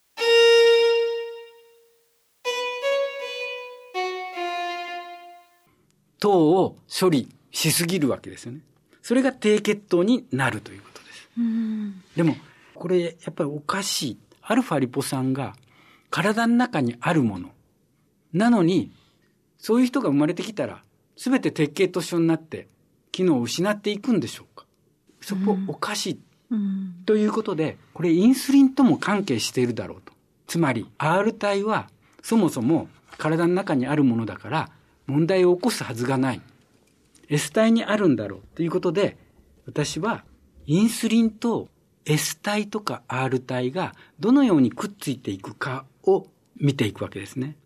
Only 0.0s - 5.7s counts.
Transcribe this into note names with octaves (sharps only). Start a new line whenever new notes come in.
A#4
B4
C#5
B4
F#4
F4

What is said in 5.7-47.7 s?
糖を処理しすぎるわけですよね。それが低血糖になるということです。でも、これやっぱりおかしい。アルファリポ酸が体の中にあるもの。なのに、そういう人が生まれてきたら、すべて鉄系と一緒になって、機能を失っていくんでしょうかそこおかしい。ということで、これインスリンとも関係しているだろうと。つまり、R 体は そもそも体の中にあるものだから、問題を起こすはずがない。S 体にあるんだろうということで、私はインスリンと S 体とか R 体がどのようにくっついていくかを 見ていくわけですね。